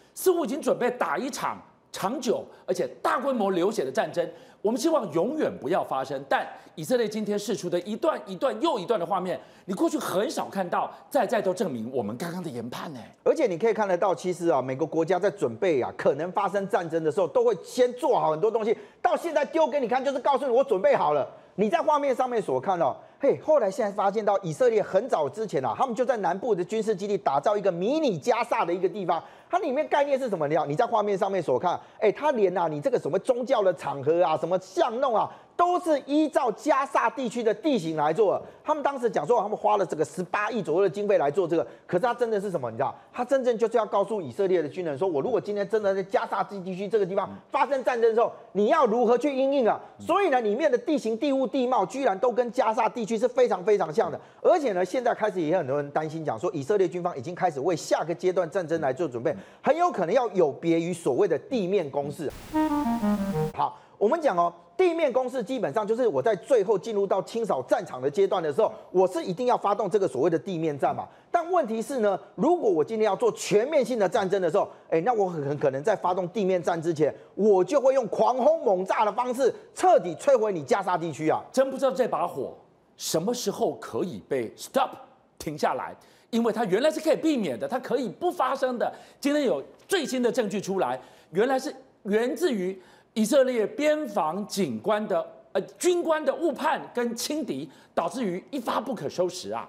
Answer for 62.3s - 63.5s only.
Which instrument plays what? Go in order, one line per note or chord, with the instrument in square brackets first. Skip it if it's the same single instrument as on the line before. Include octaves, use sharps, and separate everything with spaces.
[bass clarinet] D#4
D4
A#3
G#3
G3
D#3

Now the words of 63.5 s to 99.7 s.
哈。我们讲哦，地面攻势基本上就是我在最后进入到清扫战场的阶段的时候，我是一定要发动这个所谓的地面战嘛。但问题是呢，如果我今天要做全面性的战争的时候，哎，那我很可能在发动地面战之前，我就会用狂轰猛炸的方式彻底摧毁你加沙地区啊！真不知道这把火 什么时候可以被 stop 停下来，因为它原来是可以避免的，它可以不发生的。今天有最新的证据出来，原来是源自于。以色列边防警官的呃军官的误判跟轻敌，导致于一发不可收拾啊！